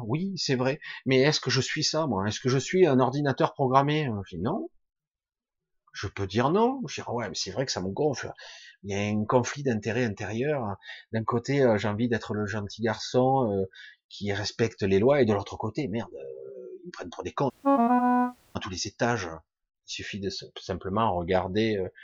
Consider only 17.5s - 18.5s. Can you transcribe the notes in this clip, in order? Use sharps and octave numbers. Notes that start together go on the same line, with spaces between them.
C#4
A#3
B3
B3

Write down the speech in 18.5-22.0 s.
à tous les étages. Il suffit de simplement regarder